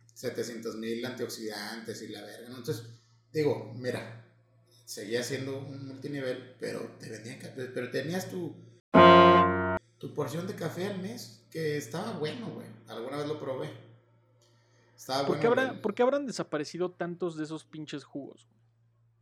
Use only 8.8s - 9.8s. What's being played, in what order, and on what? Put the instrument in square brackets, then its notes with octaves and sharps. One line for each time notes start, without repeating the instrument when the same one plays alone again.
[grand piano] F#2 [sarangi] F3